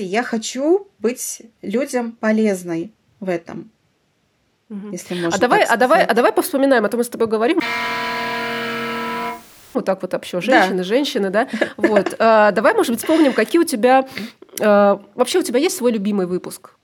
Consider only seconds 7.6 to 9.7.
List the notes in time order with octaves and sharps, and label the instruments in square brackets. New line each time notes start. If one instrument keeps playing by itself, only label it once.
[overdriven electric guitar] A#3 E4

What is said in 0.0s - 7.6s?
Я хочу быть людям полезной в этом. Если можно а давай, а давай, а давай повспоминаем, а то мы с тобой говорим